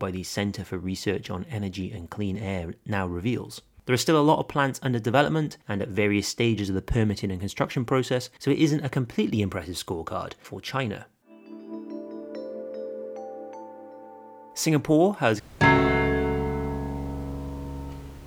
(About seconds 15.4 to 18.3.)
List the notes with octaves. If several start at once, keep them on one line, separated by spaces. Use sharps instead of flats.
C#2 F#3 A3 C7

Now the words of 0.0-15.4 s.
by the Center for Research on Energy and Clean Air now reveals. There are still a lot of plants under development and at various stages of the permitting and construction process, so it isn't a completely impressive scorecard for China. Singapore has